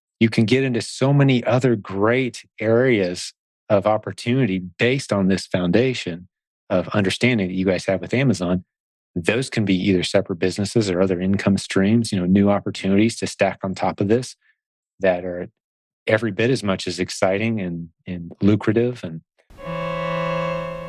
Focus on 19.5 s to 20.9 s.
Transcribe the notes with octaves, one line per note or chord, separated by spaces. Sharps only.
E3 C5 C#5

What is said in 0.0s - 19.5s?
You can get into so many other great areas of opportunity based on this foundation of understanding that you guys have with Amazon. Those can be either separate businesses or other income streams, you know, new opportunities to stack on top of this that are every bit as much as exciting and, and lucrative and